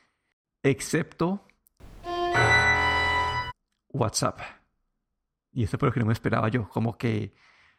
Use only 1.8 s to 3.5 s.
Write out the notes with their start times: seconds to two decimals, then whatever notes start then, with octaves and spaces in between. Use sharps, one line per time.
2.05 F4
2.35 E1 F#6 B6
2.77 B5